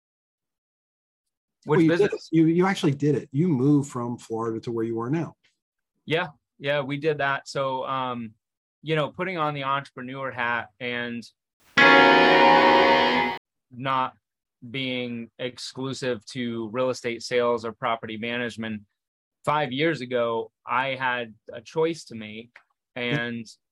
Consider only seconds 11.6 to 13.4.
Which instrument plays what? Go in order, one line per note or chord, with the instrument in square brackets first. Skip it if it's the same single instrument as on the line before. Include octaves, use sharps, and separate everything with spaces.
[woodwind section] D#2 [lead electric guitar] B3 G#4 [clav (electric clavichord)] C#4 [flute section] F#4 G#5 A#5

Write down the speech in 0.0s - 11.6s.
Which well, you, business? you you actually did it. You moved from florida to where you are now. Yeah. Yeah we did that. So um you know, putting on the entrepreneur hat and